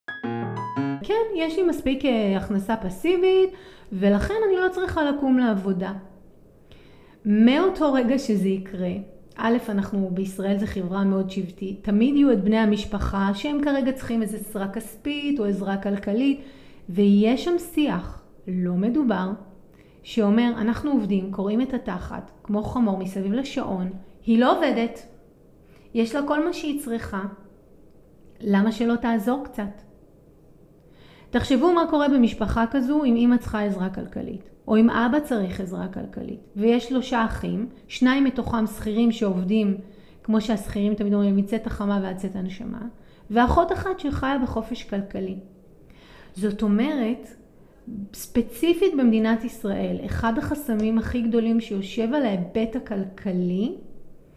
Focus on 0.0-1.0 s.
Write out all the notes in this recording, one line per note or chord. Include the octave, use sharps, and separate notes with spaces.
G#6
A#2
D#1
B5
C#3